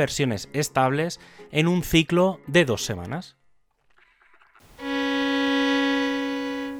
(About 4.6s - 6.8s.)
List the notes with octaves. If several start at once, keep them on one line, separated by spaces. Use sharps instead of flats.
C#4 B4